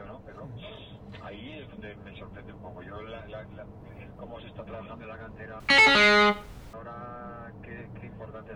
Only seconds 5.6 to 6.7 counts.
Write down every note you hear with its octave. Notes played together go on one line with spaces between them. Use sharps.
C#4
A4
C#4
G#3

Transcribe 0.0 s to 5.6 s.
¿no? Pero ahí es donde me sorprende un poco. Yo, la, la, cómo se está trabajando en la cantera